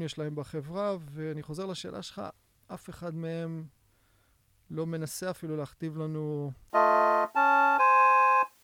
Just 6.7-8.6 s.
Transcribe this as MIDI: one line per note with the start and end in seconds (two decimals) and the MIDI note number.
6.74 7.24 57
6.74 7.24 65
6.74 7.24 75
7.35 7.77 61
7.35 7.77 81
7.79 8.42 72
7.79 8.42 80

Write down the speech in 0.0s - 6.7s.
יש להם בחברה, ואני חוזר לשאלה שלך, אף אחד מהם לא מנסה אפילו להכתיב לנו